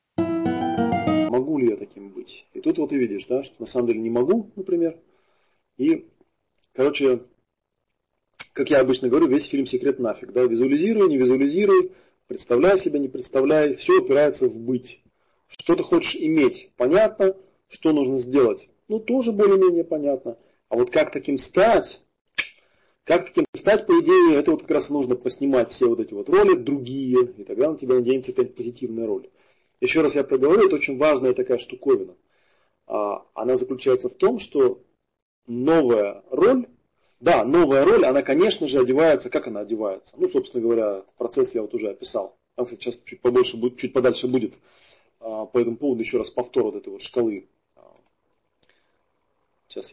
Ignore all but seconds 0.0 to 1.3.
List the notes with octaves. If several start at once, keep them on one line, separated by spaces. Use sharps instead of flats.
E4
B3
G5
A#3
F5
D#4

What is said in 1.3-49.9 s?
могу ли я таким быть? И тут вот и видишь, да, что на самом деле не могу, например. И, короче, как я обычно говорю, весь фильм секрет нафиг. Да? Визуализируй, не визуализируй, представляй себя, не представляй. Все опирается в быть. Что ты хочешь иметь, понятно. Что нужно сделать, ну тоже более-менее понятно. А вот как таким стать, как таким стать, по идее, это вот как раз нужно поснимать все вот эти вот роли, другие, и тогда на тебя наденется опять позитивная роль. Еще раз я проговорю, это очень важная такая штуковина. А, она заключается в том, что новая роль, да, новая роль, она, конечно же, одевается, как она одевается. Ну, собственно говоря, процесс я вот уже описал. Там, кстати, сейчас чуть побольше будет, чуть подальше будет а, по этому поводу еще раз повтор вот этой вот шкалы. А, сейчас